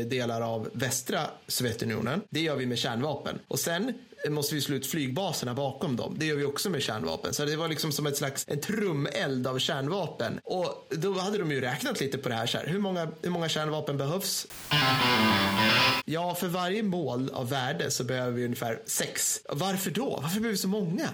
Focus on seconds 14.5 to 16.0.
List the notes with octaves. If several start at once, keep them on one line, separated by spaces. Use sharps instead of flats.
D3
C3
B2
A2
G2
A2
B2
C3